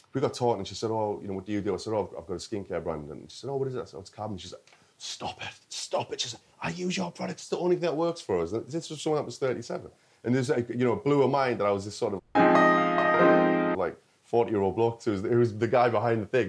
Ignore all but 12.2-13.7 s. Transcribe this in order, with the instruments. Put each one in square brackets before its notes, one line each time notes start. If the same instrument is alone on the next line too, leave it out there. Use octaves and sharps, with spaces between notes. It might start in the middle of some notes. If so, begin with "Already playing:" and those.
[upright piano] F3 G#3 C4 D#4 G#5
D#5
F5
D#5
A#4
F3 G#3 C4 D#4 C5